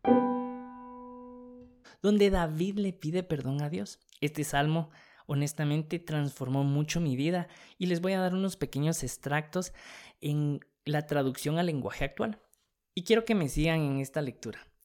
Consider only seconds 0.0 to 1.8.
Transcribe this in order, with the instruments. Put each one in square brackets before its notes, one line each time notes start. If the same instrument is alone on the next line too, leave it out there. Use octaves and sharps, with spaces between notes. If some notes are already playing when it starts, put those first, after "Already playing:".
[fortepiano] B3 G5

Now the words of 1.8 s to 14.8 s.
donde David le pide perdón a Dios. Este salmo honestamente transformó mucho mi vida y les voy a dar unos pequeños extractos en la traducción al lenguaje actual. Y quiero que me sigan en esta lectura.